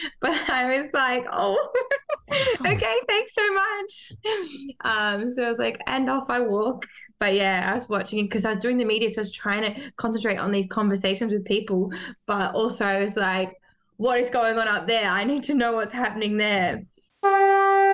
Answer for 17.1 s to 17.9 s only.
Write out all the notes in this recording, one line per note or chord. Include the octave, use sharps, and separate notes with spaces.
G4